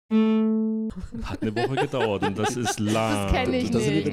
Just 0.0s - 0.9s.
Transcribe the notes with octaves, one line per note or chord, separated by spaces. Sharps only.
A3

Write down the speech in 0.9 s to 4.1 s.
Äh, hat eine Woche gedauert und das ist lang. Das kenne ich das nicht.